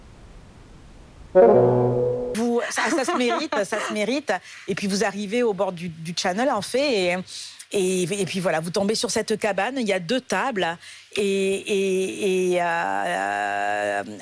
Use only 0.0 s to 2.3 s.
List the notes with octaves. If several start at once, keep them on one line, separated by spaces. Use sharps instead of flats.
F#3
A#3
G#3
B2